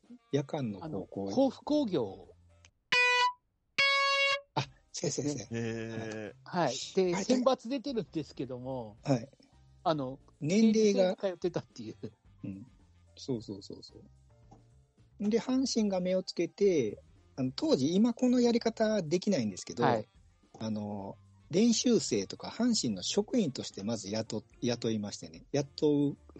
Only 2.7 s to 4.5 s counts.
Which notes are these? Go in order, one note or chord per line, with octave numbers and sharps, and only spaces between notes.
B4
C#5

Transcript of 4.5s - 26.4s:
先生先えはい。で、選抜出てるんですけども、生。はい。あの、年齢が、通ってたっていう。うん。そうそうそうそう。で、阪神が目をつけて、あの当時、今このやり方できないんですけど、はい。あの、練習生とか阪神の職員としてまず雇、雇いましてね、雇う